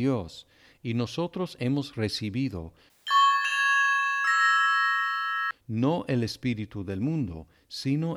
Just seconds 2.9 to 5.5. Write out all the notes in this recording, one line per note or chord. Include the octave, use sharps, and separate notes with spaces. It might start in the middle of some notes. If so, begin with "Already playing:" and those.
C#6 G#6 A6 G7
G#6 E7 F7
E6 A#6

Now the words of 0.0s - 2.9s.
Dios. Y nosotros hemos recibido